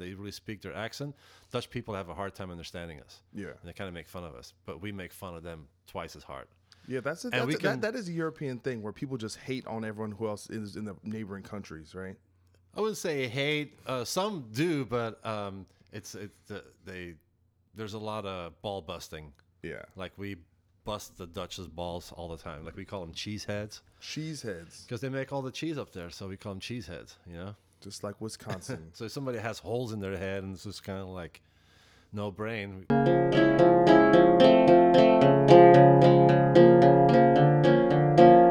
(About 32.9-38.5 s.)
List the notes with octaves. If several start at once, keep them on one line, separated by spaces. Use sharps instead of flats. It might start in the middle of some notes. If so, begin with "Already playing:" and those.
Already playing: C#3 A#3
F3
G#3 C#4 E4
F3
G#3 C#4 E4
F3
A3 C4
F3
A3 C4
C#3
F3 G#3
C#3
F3 G#3
C#3
F3 A#3
C#3
F3 A#3
D3
F3 A#3 C#4
D3
F3 A#3 C#4